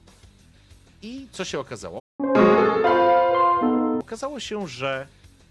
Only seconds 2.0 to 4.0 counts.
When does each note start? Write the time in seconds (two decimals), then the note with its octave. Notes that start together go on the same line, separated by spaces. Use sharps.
2.20 C#4 C5
2.35 F#3 G#3 C#6 D#6 F6
2.58 A4
2.84 F4 C5 F5 B5 G6
3.31 B4 C6
3.61 B3 D#4 A4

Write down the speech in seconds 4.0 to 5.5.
Okazało się, że